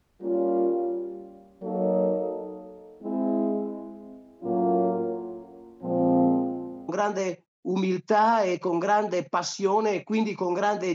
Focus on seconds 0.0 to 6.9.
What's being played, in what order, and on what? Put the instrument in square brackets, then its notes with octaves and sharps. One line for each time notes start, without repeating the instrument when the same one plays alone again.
[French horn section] G3 A#3 C#4 F4
F#3 A#3 D#4 F#4 A4
G#3 C4 E4
A2 F#3 A#3 C#4 F4
A#2 F3 G#3 C4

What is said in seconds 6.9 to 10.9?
grande umiltà e con grande passione e quindi con grande